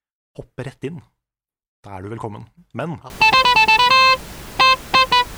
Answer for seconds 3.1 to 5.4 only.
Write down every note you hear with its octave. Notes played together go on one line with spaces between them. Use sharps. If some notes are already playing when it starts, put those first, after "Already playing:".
A4
C5
B4
A4
A4
B4
C5
C5
C5
B4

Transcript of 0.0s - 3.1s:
hoppe rett inn. Da er du velkommen. Men.